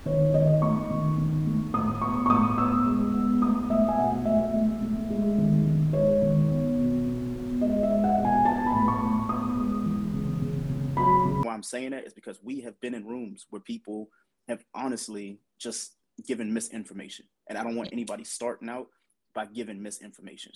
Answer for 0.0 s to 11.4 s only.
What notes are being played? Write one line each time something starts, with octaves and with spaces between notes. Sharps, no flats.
D#3 C#5
C#5
D#3 D#5
A3 C#6
D#3
D#3
A3
A2 D#6
B3 C#6
C#6
A2 D#6
B3 E6
G#3
B3
A3 D#6
A3 E5
G#5
B2 F#5
A3 E5
A3
A3
G#3
D#3
D#3
G#3 C#5
D#3
B3
B2
B2
B3
G#3 D#5
E5
G#3
F#5
B2
G#5
B3 A5
B5
A2
C#6
A2
B3 D#6
G#3
E3
C#3
C#3
C#3
F#3 B5
C#3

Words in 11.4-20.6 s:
why I'm saying that is because we have been in rooms where people have honestly just given misinformation. And I don't want anybody starting out by giving misinformation.